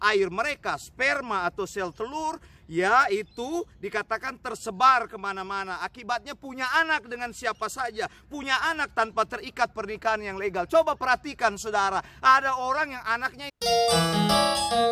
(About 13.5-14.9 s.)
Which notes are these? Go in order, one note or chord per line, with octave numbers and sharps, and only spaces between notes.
A#4 F5
E3 B4 A5 D6
G#3
C#4 E4 D5
G#5 A5
A#3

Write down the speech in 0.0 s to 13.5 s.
air mereka, sperma atau sel telur ya itu dikatakan tersebar ke mana-mana. Akibatnya punya anak dengan siapa saja, punya anak tanpa terikat pernikahan yang legal. Coba perhatikan saudara, ada orang yang anaknya